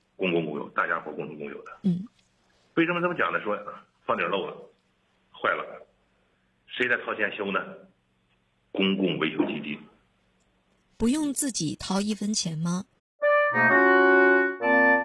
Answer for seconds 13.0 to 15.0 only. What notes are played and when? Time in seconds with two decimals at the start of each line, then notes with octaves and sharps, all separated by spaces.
13.22 D5
13.53 G#2 B2 A3 A#3 D#4
13.70 F#3 C#4 F4 F#4
14.61 A#2 A#3 C4 D5 A5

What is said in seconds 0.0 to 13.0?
公共共有，大家伙共同共有的。嗯，为什么这么讲呢？说房顶漏了。谁来掏钱修呢？公共维修基金，不用自己掏一分钱吗？